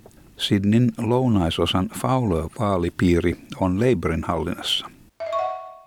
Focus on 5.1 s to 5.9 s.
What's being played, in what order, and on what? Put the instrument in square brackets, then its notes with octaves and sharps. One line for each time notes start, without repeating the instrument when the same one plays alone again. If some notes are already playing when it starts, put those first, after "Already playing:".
[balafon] E5
D#5
C#6
F#5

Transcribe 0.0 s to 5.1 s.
Sydneyn lounaisosan Fowler-vaalipiiri on Labourin hallinnassa.